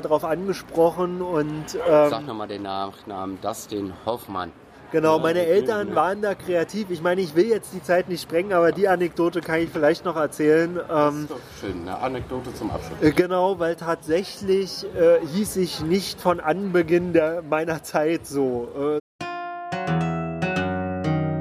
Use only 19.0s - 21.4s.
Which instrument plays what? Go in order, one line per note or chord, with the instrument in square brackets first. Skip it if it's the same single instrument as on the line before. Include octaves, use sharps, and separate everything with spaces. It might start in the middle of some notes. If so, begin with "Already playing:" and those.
[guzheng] F4
F#3
E2
E5
F#3
F#2
D#3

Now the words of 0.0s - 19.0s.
drauf angesprochen und ähm, Sag nochmal den Nachnamen. Dustin Hoffmann. Genau, meine Eltern waren da kreativ. Ich meine, ich will jetzt die Zeit nicht sprengen, aber die Anekdote kann ich vielleicht noch erzählen. Das Ähm, ist doch schön. Eine Anekdote zum Abschluss. äh, genau, weil tatsächlich äh, hieß ich nicht von Anbeginn der, meiner Zeit so, äh,